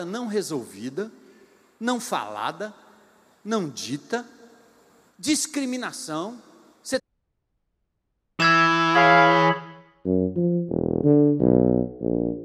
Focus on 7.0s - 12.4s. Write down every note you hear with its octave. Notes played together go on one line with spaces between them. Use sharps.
E3 E6 G#6 E7
G#4 C#5 F5 B5
F#2
F3
E1
D3
B1
A#1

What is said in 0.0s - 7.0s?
não resolvida, não falada, não dita, discriminação você